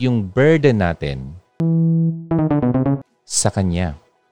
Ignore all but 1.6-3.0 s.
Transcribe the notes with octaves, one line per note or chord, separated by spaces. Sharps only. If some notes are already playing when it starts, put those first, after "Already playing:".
Already playing: E3
E3
D#3
D3
B2
C3
C#3